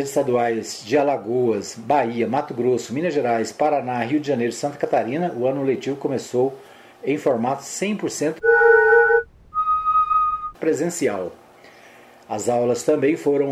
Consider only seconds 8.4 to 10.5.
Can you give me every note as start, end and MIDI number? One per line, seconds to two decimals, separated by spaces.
8.43 9.15 69
8.43 9.15 70
8.43 9.15 80
8.43 9.15 90
9.53 10.45 87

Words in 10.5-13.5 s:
presencial. As aulas também foram